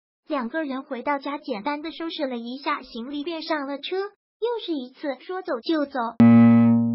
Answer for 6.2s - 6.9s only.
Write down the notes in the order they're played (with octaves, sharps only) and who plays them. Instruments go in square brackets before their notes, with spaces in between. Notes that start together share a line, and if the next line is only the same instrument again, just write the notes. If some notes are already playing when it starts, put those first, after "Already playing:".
Already playing: [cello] A#2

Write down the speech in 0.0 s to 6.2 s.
两个人回到家，简单的收拾了一下行李，便上了车。又是一次说走就走。